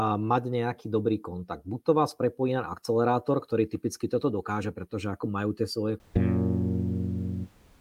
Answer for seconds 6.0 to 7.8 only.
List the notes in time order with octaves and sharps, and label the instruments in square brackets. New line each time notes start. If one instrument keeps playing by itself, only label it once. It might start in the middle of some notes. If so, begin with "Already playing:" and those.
[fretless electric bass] F#2 A#2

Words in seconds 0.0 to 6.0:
mať nejaký dobrý kontakt. Buď to vás prepojí na akcelerátor, ktorý typicky toto dokáže, pretože ako majú tie svoje